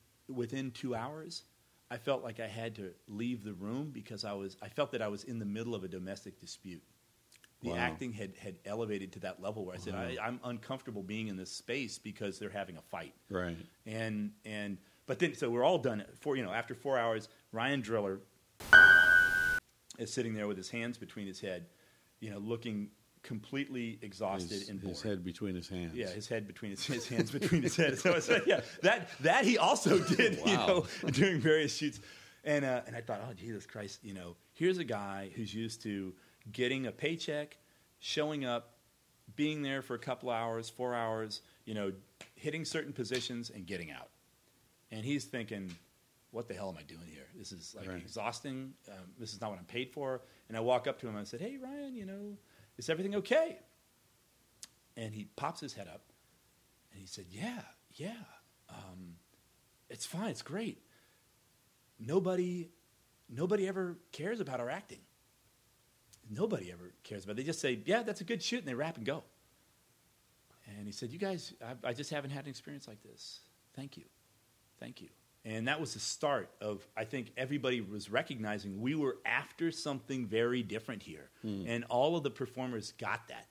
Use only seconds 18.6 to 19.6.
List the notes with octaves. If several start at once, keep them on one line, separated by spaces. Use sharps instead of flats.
F#6 G6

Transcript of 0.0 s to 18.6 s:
within 2 hours, I felt like I had to leave the room because I was I felt that I was in the middle of a domestic dispute. The Wow. acting had, had elevated to that level where I said, Wow. I, I'm uncomfortable being in this space because they're having a fight right. and and but then so we're all done for you know after four hours ryan driller